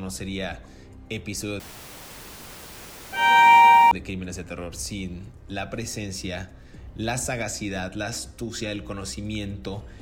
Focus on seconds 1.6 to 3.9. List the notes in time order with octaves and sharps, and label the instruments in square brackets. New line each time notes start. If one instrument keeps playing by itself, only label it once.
[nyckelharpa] G5 A#5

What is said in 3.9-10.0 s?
de Crímenes de Terror sin la presencia, la sagacidad, la astucia, el conocimiento